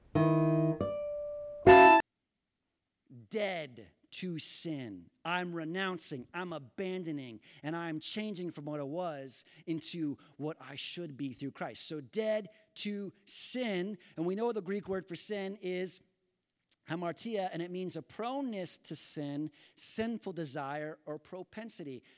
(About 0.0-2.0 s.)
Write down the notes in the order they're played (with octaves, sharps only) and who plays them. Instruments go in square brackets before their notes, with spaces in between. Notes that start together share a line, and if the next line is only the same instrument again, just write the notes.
[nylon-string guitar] D#3 E4
D5
[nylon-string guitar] C#4 F#4 F5 [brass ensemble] E4 A5